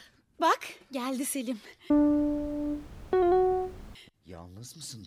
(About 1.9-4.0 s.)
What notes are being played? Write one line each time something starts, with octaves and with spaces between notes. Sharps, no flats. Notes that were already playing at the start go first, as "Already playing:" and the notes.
Already playing: D4
F#4
F4
F#4